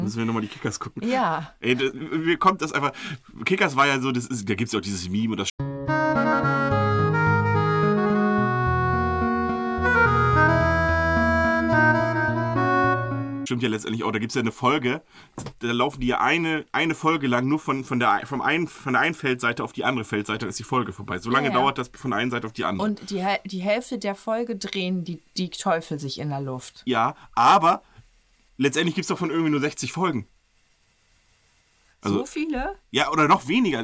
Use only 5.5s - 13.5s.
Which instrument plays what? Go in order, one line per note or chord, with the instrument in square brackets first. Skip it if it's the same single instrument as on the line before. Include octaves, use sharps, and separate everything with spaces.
[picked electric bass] C#3
[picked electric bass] C#3 [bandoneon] D#4
[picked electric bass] A#3 [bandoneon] C#4
[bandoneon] D#4
C#4
[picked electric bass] C#3 [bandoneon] C#4
[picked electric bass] G#2 [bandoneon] G#4
[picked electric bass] D#3
[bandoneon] A#4
[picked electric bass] G#2
[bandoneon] A#4
[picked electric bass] D#3 [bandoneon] G#4
[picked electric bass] G#3
[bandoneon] F#4
G#4
[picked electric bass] G#3 [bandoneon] F#4
[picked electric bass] B2
E2
A#3
A#3
A#3
E2
[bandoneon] B4
A#4
[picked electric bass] B2 [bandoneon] G#4
[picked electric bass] E2 [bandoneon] D#4
[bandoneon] E4
[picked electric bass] E2
E2
A#3
A#3
[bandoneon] E4
[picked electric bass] A#2 [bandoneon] D#4
[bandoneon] E4
[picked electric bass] A#2
[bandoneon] D#4
[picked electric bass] A#2
[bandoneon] E4
[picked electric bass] C#4 [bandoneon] F#4
[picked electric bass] A#2
C#4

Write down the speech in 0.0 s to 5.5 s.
Müssen wir nochmal die Kickers gucken. Ja. Ey, das, mir kommt das einfach. Kickers war ja so, das ist, da gibt es ja auch dieses Meme und das